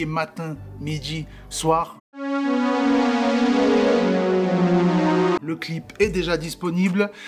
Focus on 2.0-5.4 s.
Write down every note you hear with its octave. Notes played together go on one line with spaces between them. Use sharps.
C#4
B3
A#3
A#3
G#3
F#3
F3
D#4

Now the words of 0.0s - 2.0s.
matin midi, soir.